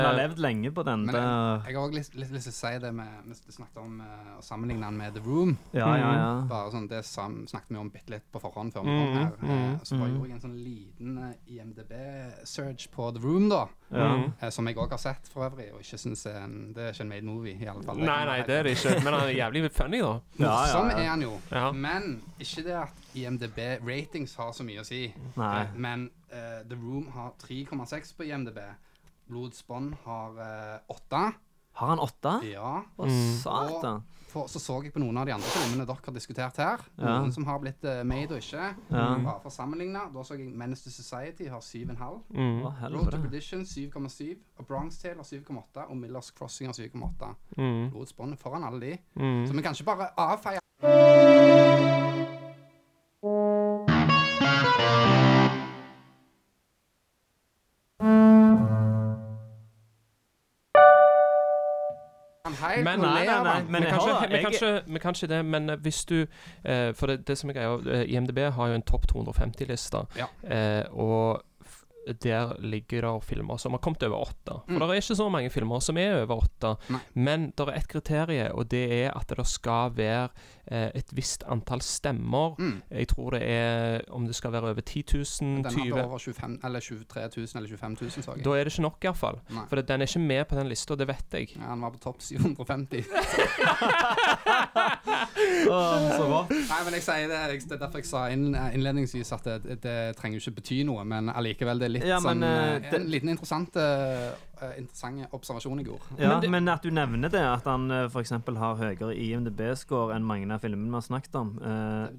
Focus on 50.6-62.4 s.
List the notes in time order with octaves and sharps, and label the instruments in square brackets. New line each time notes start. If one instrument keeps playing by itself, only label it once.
[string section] C#3 E4 [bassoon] D4
[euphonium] G#3
[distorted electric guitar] D#2
C#5
C#4 F5
B4
A#3 D5
C2 G3
[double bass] A3
A2
[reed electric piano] D5 F#5